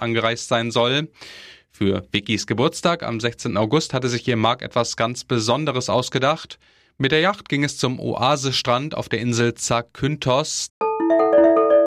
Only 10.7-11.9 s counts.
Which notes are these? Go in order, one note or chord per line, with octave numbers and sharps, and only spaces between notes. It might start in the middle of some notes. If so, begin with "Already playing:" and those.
A4 A5
E4
E5
A4 F#5
D5
E4
E5
A4
D5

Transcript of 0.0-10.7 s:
angereist sein soll. Für Vickys Geburtstag am 16. August hatte sich ihr Mark etwas ganz Besonderes ausgedacht. Mit der Yacht ging es zum Oasestrand auf der Insel Zakynthos.